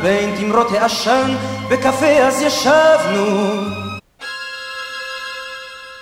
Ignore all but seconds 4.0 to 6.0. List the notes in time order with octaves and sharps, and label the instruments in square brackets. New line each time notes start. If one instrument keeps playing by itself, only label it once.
[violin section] C5 E6 F6 G#6